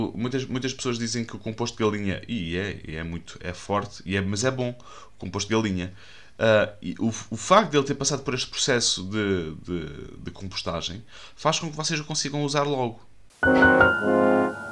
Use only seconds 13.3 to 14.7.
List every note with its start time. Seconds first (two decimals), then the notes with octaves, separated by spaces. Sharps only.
13.43 D#3 F#3 C4 F#6
13.62 F#6
13.81 F6
14.00 G#2 F3 G#3 C4 F4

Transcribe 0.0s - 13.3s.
muitas, muitas pessoas dizem que o composto de galinha, e é, é muito, é forte, e é, mas é bom, o composto de galinha. Uh, o, o facto de ele ter passado por este processo de, de, de compostagem faz com que vocês o consigam usar logo.